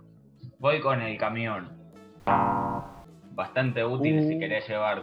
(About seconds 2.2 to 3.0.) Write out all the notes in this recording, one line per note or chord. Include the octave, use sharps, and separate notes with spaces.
G2 A#2 C#3